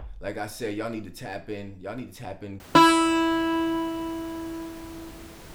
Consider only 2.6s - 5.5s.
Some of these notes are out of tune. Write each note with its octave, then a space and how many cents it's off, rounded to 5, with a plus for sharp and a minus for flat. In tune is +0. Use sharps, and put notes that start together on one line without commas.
E4 -5